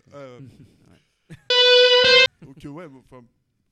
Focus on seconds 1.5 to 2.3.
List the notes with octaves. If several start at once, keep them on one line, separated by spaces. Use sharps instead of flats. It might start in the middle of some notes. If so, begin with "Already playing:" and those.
Already playing: B4
C5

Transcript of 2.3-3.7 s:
Donc euh, ouais, enfin,